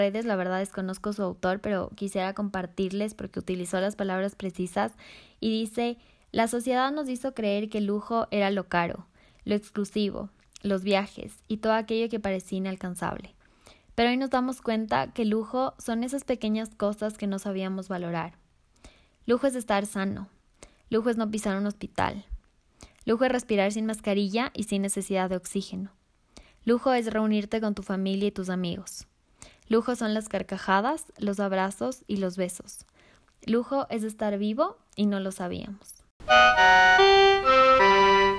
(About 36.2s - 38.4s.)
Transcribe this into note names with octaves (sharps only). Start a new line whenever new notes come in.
D#5 F#5
F#5 A#5
G4
C4 E6
G3 B5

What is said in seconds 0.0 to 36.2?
redes, la verdad desconozco su autor, pero quisiera compartirles porque utilizó las palabras precisas y dice, la sociedad nos hizo creer que el lujo era lo caro, lo exclusivo, los viajes y todo aquello que parecía inalcanzable. Pero hoy nos damos cuenta que lujo son esas pequeñas cosas que no sabíamos valorar. Lujo es estar sano, lujo es no pisar un hospital, lujo es respirar sin mascarilla y sin necesidad de oxígeno. Lujo es reunirte con tu familia y tus amigos. Lujo son las carcajadas, los abrazos y los besos. Lujo es estar vivo y no lo sabíamos.